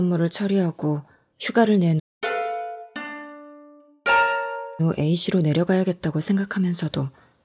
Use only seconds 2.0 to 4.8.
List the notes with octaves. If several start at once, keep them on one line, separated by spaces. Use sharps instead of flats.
A4 B4 F5
D4
A#4 C#5 A5 A#5